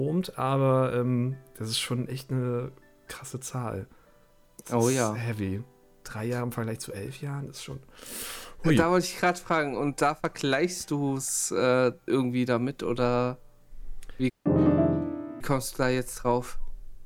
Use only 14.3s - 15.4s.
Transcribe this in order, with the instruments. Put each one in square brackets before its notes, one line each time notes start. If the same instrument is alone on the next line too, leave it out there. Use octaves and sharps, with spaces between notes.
[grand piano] F2 C3 D#3 G#3 C4 [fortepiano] D4
[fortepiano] D#4
D4
E4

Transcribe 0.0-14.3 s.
wurmt, aber ähm, das ist schon echt eine krasse Zahl. Das Oh ja. Heavy. Drei Jahre im Vergleich zu elf Jahren ist schon. Da wollte ich gerade fragen, und da vergleichst du es äh, irgendwie damit oder wie